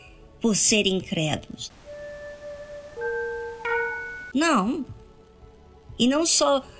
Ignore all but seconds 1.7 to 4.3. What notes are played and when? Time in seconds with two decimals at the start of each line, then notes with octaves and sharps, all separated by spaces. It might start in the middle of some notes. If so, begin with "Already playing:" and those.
1.85 D5
2.97 A#4 A5 G6
3.65 A#4 F#6 C#7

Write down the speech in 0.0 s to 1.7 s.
por serem incrédulos.